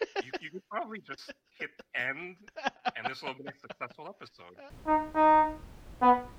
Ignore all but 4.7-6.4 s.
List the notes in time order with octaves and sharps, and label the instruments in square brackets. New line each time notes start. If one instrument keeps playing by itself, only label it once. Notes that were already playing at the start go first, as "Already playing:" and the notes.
[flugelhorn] D#4
D#4
B3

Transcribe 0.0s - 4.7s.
you, you could probably just hit end, and this will be a successful episode.